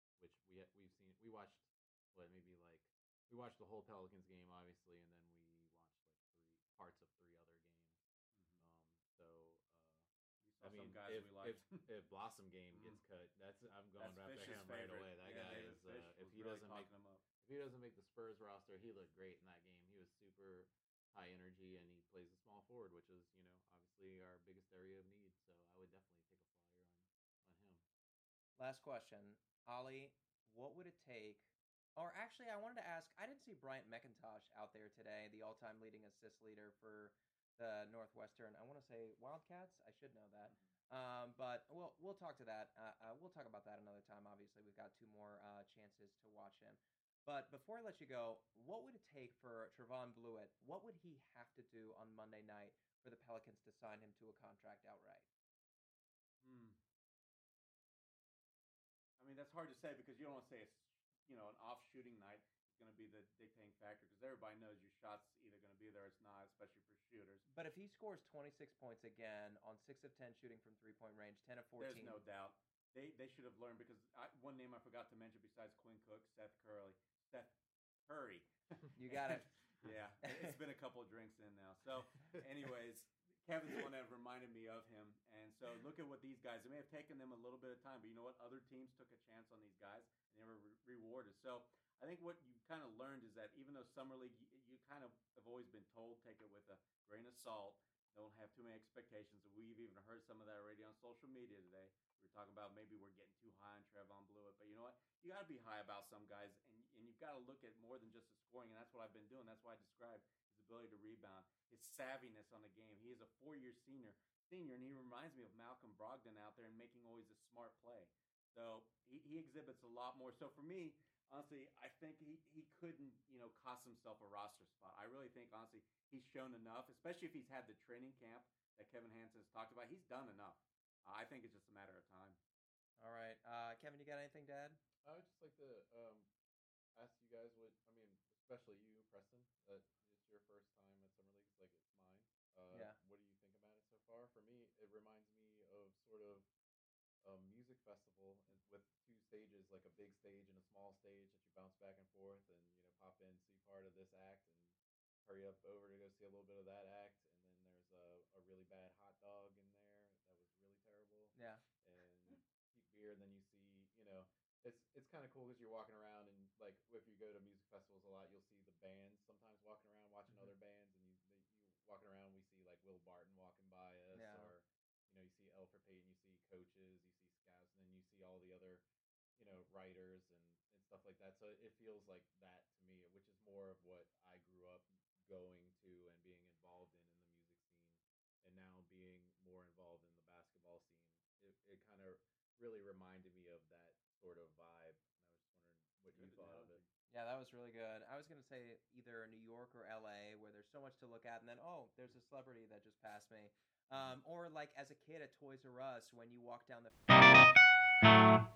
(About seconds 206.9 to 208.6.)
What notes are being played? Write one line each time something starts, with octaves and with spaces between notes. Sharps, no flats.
C2 C3 G3 A#3 D#5
D5
D#5
F#5
A2 F#3 A3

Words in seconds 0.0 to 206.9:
which we we've seen. We watched what maybe like we watched the whole Pelicans game, obviously, and then we watched like three parts of three other games. Mhm. Um, so. We saw I mean, some guys if, we liked. if, if Blossom game gets cut, that's I'm going That's right after Fish's him right away. That Yeah, guy David is. Uh, if he really doesn't make him up. if he doesn't make the Spurs roster, he looked great in that game. He was super high energy and he plays a small forward, which is you know obviously our biggest area of need. So I would definitely take a flyer on on him. Last question, Ollie. What would it take? Or actually, I wanted to ask. I didn't see Bryant McIntosh out there today, the all-time leading assist leader for the Northwestern. I want to say Wildcats. I should know that. Um, but we'll we'll talk to that. Uh, uh, we'll talk about that another time. Obviously, we've got two more uh, chances to watch him. But before I let you go, what would it take for Trevon Bluiett? What would he have to do on Monday night for the Pelicans to sign him to a contract outright? Hmm. I mean, that's hard to say because you don't want to say it's you know an off shooting night going to be the dictating factor because everybody knows your shots either going to be there or it's not, especially for shooters. But if he scores 26 points again on 6 of 10 shooting from three point range, 10 of 14. There's no doubt they they should have learned because I, one name I forgot to mention besides Quinn Cook, Seth Curry, Seth Curry. You got it. yeah, it's been a couple of drinks in now. So, anyways, Kevin's the one that reminded me of him. And so, look at what these guys. It may have taken them a little bit of time, but you know what? Other teams took a chance on these guys, and they were re- rewarded. So, I think what you've kind of learned is that even though summer league, you, you kind of have always been told take it with a grain of salt. Don't have too many expectations. We've even heard some of that already on social media today. We were talking about maybe we're getting too high on Trevon Bluiett, but you know what? You got to be high about some guys, and and you've got to look at more than just the scoring, and that's what I've been doing. That's why I described his ability to rebound, his savviness on the game. He is a four-year senior, senior, and he reminds me of Malcolm Brogdon out there and making always a smart play. So he, he exhibits a lot more. So for me, honestly, I think he, he couldn't, you know, cost himself a roster spot. I really think, honestly, he's shown enough, especially if he's had the training camp that Kevin Hanson has talked about. He's done enough. Uh, I think it's just a matter of time. All right, uh, Kevin, you got anything, Dad? I would just like to um, ask you guys what I mean, especially you, Preston. That it's your first time at Summer League. It's like it's mine. Uh, Yeah. What do you think about it so far? For me, it reminds me of sort of a music festival with two stages, like a big stage and a small stage that you bounce back and forth, and you know, pop in, see part of this act, and hurry up over to go see a little bit of that act, and then there's a, a really bad hot dog in there that was really terrible Yeah. and cheap beer, and then you see, you know, it's it's kind of cool because you're walking around and like if you go to music festivals a lot, you'll see the bands sometimes walking around watching Mhm. other bands, and you you walking around, we see like Will Barton walking by us, Yeah. or know, you see Elfrid Payton, you see coaches, you see scouts, and then you see all the other you know writers and and stuff like that. So it feels like that to me, which is more of what I grew up going to and being involved in in the music scene, and now being more involved in the basketball scene. It it kind of really reminded me of that sort of vibe. And I was just wondering what you Good thought of it. Yeah, that was really good. I was gonna say either New York or LA, where there's so much to look at, and then oh, there's a celebrity that just passed me. Um, or like as a kid at Toys R Us, when you walk down the